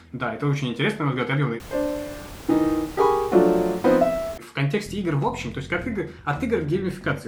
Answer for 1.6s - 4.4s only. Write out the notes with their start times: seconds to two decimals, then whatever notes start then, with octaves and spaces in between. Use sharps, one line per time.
1.71 D4 C5
2.48 D#3 E3 D#4
2.97 G4 G#4 A#4 G#5 B5 C#6
3.31 F3 F#3 A3 D4 F4 F#4
3.84 F3 B3 C4 D#4 B4 C5
4.01 E5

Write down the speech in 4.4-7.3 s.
В контексте игр в общем, то есть как игры, от игр к геймификации.